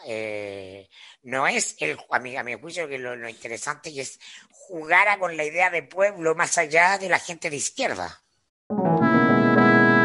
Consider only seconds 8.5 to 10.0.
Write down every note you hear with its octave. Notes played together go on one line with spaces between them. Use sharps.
G#3
F#3
E3
D#3
A#2 C#3 E4
B2 D#3
G#3 B3
G#3 B3 E4